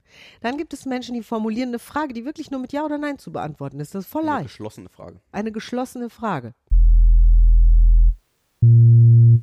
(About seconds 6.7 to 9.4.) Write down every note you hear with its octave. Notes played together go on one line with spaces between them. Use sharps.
E1
A#2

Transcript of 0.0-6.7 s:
Dann gibt es Menschen, die formulieren eine Frage, die wirklich nur mit Ja oder Nein zu beantworten ist. Das ist voll Eine leicht geschlossene Frage. eine geschlossene Frage.